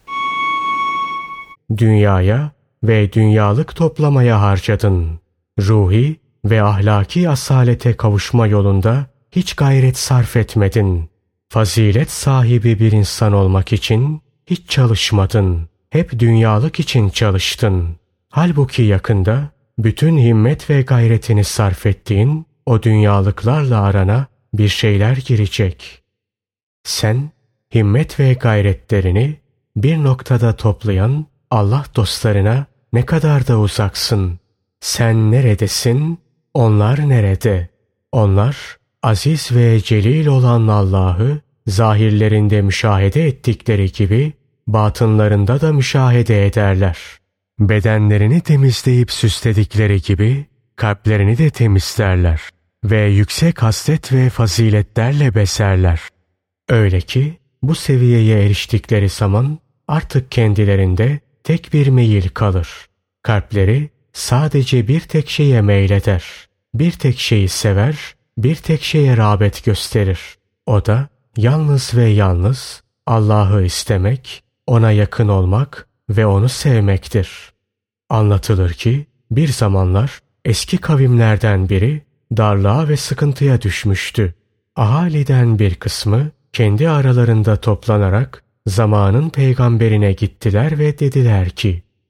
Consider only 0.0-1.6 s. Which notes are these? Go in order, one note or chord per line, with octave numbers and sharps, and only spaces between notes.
C#6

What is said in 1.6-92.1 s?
dünyaya ve dünyalık toplamaya harcadın. Ruhi ve ahlaki asalete kavuşma yolunda hiç gayret sarf etmedin. Fazilet sahibi bir insan olmak için hiç çalışmadın. Hep dünyalık için çalıştın. Halbuki yakında bütün himmet ve gayretini sarf ettiğin o dünyalıklarla arana bir şeyler girecek. Sen himmet ve gayretlerini bir noktada toplayan Allah dostlarına ne kadar da uzaksın. Sen neredesin? Onlar nerede? Onlar aziz ve celil olan Allah'ı zahirlerinde müşahede ettikleri gibi batınlarında da müşahede ederler. Bedenlerini temizleyip süsledikleri gibi kalplerini de temizlerler ve yüksek haslet ve faziletlerle beserler. Öyle ki bu seviyeye eriştikleri zaman artık kendilerinde tek bir meyil kalır. Kalpleri sadece bir tek şeye meyleder. Bir tek şeyi sever, bir tek şeye rağbet gösterir. O da yalnız ve yalnız Allah'ı istemek, ona yakın olmak ve onu sevmektir. Anlatılır ki bir zamanlar eski kavimlerden biri darlığa ve sıkıntıya düşmüştü. Ahaliden bir kısmı kendi aralarında toplanarak zamanın peygamberine gittiler ve dediler ki,